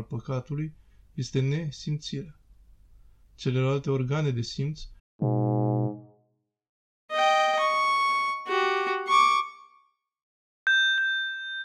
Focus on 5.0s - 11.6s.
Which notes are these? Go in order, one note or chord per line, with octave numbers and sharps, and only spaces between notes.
G#2 B2
D#5 G5
C#6
F#4 G4
C#6 D6
G6
G6